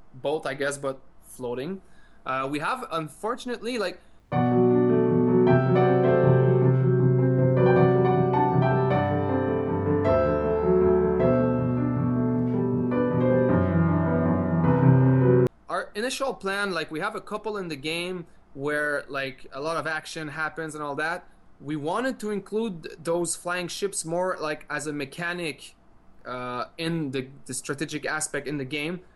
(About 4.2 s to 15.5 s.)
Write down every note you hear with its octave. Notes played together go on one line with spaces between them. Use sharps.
B2 D5 F#5
F#3
D4
A3
B2
F#3
C3 E5 G5
F#3
D5 F#5
C4
A3 C5 E5
C3
F#3
C3
F#3
C3
C4
C3 C5
F#3 B4 D5
G5
C3 D5 F#5
G3
D5 F#5
C3
D4 F#5 A5
C3
E5 G5
G3
G2 D5 F#5
D3
C4
A3
G2
D3
D2 C5 E5
D3
A3
F#3
D2
D3
B2 C5 E5
A3
B2
D4
B2
A3
B2
G3
B2
D4 B4 D5
B2
C5
G3
F#2
E3
D4
B3
F#2
E3
C2 B4
C3
C4
F#3 B4